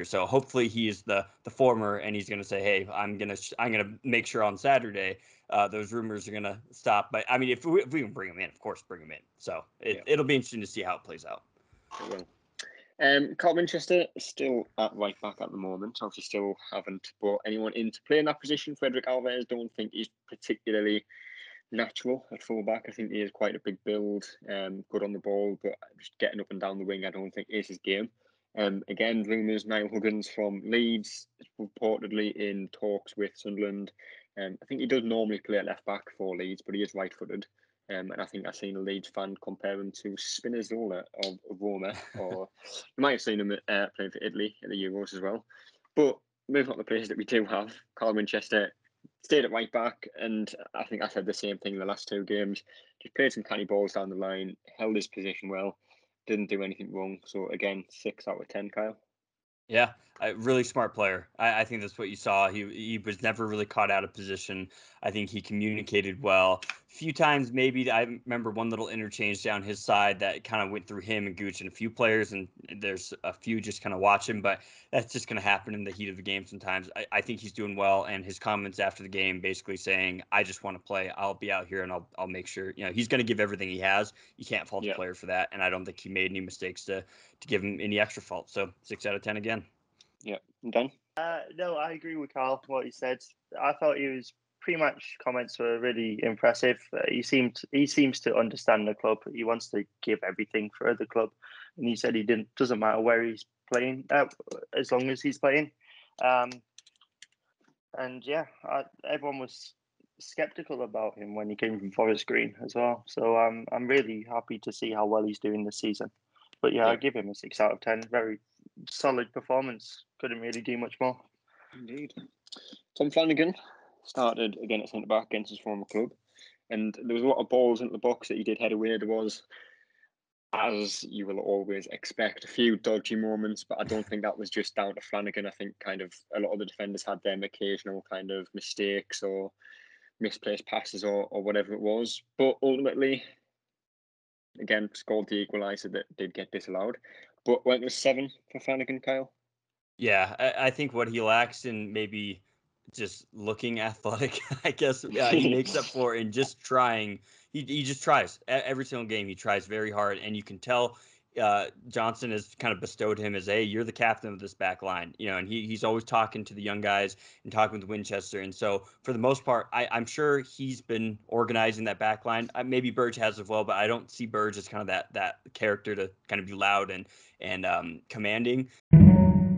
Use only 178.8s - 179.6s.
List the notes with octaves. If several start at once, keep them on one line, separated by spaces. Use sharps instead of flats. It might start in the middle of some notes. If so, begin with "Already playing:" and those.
E3
G2
F#3